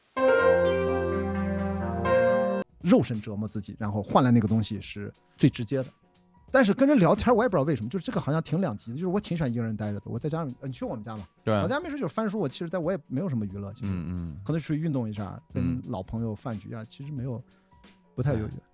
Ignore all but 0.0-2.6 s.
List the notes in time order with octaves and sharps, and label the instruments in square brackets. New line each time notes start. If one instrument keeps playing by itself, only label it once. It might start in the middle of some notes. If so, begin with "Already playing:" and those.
[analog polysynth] C4 [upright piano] C5
[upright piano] A#4
[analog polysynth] F2 [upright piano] C5
[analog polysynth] G4
F2
G3
G3
G3
A#2
[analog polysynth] A#3 [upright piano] C5
[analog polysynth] G3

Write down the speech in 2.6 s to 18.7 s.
肉身折磨自己，然后换来那个东西是最直接的。但是跟人聊天，我也不知道为什么，就是这个好像挺两极的。就是我挺喜欢一个人待着的。我在家里，你去我们家嘛？对，我家没事就是翻书。我其实在我也没有什么娱乐，其实，嗯嗯，可能出去运动一下，跟老朋友饭局啊，其实没有，不太有。